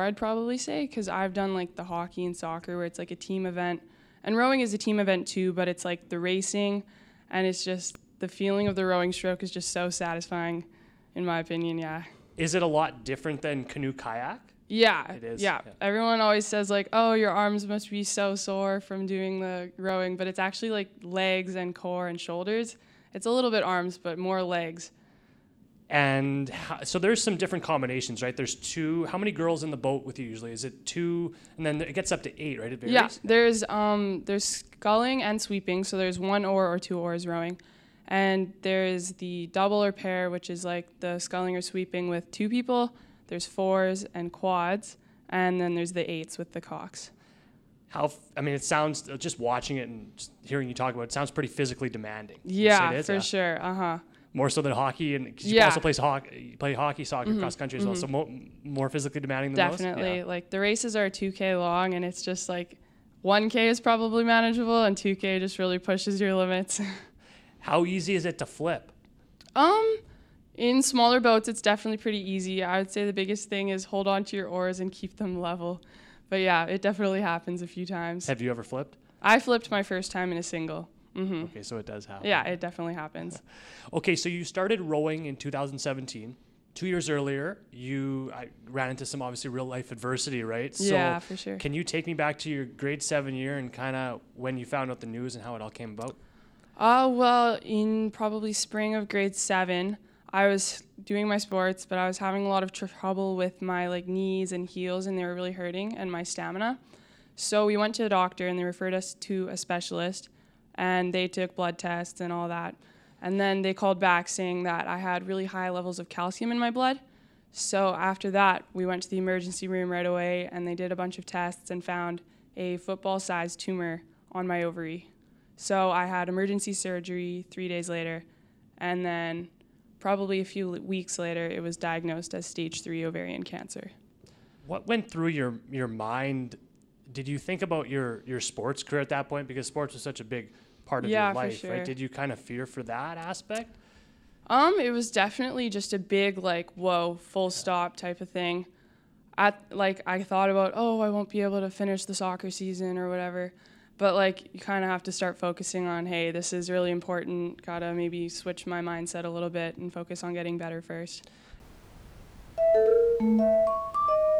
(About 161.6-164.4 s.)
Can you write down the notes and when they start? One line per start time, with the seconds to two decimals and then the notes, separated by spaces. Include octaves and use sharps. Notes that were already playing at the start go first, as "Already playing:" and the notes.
162.58 E5
162.74 A4
162.86 A#4
163.20 A3
163.39 E5
163.67 C#6
163.94 D6
164.08 D#5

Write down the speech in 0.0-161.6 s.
I'd probably say because I've done like the hockey and soccer, where it's like a team event, and rowing is a team event too. But it's like the racing and it's just the feeling of the rowing stroke is just so satisfying, in my opinion. Yeah. Is it a lot different than canoe kayak? Yeah, it is. Yeah. yeah. Everyone always says like, "Oh, your arms must be so sore from doing the rowing," but it's actually like legs and core and shoulders. It's a little bit arms, but more legs. And so there's some different combinations, right? There's two. How many girls in the boat with you usually? Is it two? And then it gets up to eight, right? It varies. Yeah. There's um there's sculling and sweeping. So there's one oar or two oars rowing, and there's the double or pair, which is like the sculling or sweeping with two people. There's fours and quads, and then there's the eights with the cocks. How? I mean, it sounds just watching it and hearing you talk about it sounds pretty physically demanding. Yeah, for yeah. sure. Uh huh more so than hockey, and cause you yeah. also plays hockey, play hockey, soccer, mm-hmm. cross country as mm-hmm. well. So mo- more physically demanding than definitely. Yeah. Like the races are 2k long, and it's just like 1k is probably manageable, and 2k just really pushes your limits. How easy is it to flip? Um, in smaller boats, it's definitely pretty easy. I would say the biggest thing is hold on to your oars and keep them level. But yeah, it definitely happens a few times. Have you ever flipped? I flipped my first time in a single. Mm-hmm. Okay, so it does happen. Yeah, it definitely happens. okay, so you started rowing in 2017. two years earlier, you I ran into some obviously real life adversity, right? Yeah, for sure. Can you take me back to your grade seven year and kind of when you found out the news and how it all came about? Uh, well, in probably spring of grade seven, I was doing my sports, but I was having a lot of trouble with my like knees and heels, and they were really hurting, and my stamina. So we went to a doctor, and they referred us to a specialist, and they took blood tests and all that. And then they called back saying that I had really high levels of calcium in my blood. So after that, we went to the emergency room right away and they did a bunch of tests and found a football sized tumor on my ovary. So I had emergency surgery three days later. And then probably a few weeks later, it was diagnosed as stage three ovarian cancer. What went through your, your mind? Did you think about your, your sports career at that point? Because sports was such a big part of Yeah, your life, sure. right? Did you kind of fear for that aspect? Um, it was definitely just a big like whoa, full stop type of thing. At like I thought about, oh, I won't be able to finish the soccer season or whatever. But like you kind of have to start focusing on, hey, this is really important. Got to maybe switch my mindset a little bit and focus on getting better first.